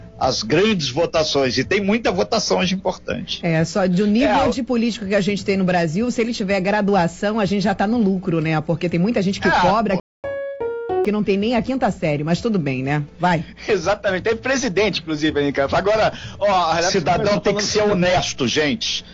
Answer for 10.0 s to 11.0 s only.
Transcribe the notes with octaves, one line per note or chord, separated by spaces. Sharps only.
C#5
A#4
F#4